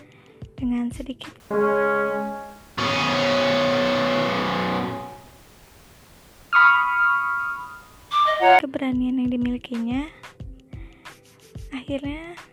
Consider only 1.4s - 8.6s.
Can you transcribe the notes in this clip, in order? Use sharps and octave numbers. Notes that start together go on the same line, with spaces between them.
C#3 G#3 C#4
B2 C#4
B5 C#6 D#6 F6
D6
D#5
F4 C#5 F#5 A#5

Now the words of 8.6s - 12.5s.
keberanian yang dimilikinya akhirnya